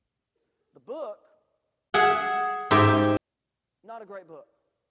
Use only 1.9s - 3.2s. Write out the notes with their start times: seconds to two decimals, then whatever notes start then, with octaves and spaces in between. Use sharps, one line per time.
1.94 G#4 E5 F#5
2.71 G#2 G4 E5 G5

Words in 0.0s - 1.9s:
The book,